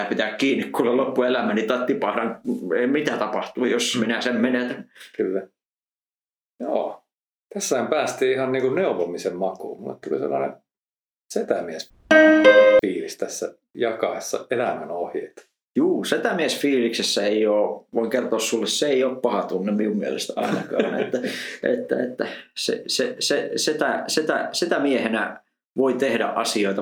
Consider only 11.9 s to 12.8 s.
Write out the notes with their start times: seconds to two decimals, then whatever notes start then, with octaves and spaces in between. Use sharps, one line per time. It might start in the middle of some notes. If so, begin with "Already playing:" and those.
12.11 D#4
12.44 C5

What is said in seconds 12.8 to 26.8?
fiilis tässä jakaessa elämän ohjeita. Juu, setämies fiiliksessä ei ole, voin kertoa sulle, se ei ole paha tunne minun mielestä ainakaan. että, että, että se, se, se, setä, setä, setä miehenä voi tehdä asioita